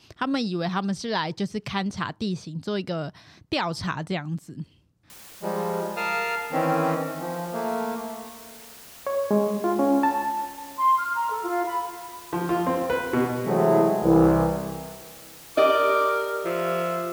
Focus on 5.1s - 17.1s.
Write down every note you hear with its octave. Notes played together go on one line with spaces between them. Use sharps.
F3 G3 G#3
A#4 F5 A5 D#6 F6
D#3 E3 C4 C#4
F3
A3 A#3
C#5
G#3
F4
C#4
A5
C6
F6
A#5
A4
F4
B5
F3
F4
C4
B4
B2
C3 E3 F#3 G#3 A3 E4
C2 E3
G4 A#4 D5 D#5 D6
F3 E5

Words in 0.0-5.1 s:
他们以为他们是来就是勘察地形，做一个调查这样子。